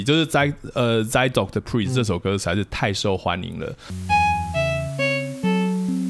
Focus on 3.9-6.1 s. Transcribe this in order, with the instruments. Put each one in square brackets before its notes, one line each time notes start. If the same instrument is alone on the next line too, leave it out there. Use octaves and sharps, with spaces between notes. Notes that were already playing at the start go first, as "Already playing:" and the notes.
Already playing: [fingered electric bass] F#2
[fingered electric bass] E2 [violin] G#5
[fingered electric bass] C#3 [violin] E5
[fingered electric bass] C4 [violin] C#5
[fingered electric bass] F#3 [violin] A4
[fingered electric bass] C4